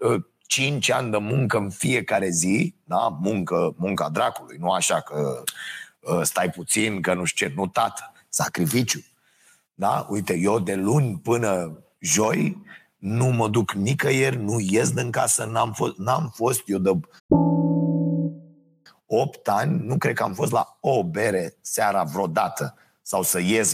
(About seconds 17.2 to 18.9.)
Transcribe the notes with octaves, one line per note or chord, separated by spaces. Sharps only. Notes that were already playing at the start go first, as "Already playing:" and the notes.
E3 C#4 D4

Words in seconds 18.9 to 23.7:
8 ani, nu cred că am fost la o bere seara vreodată sau să ies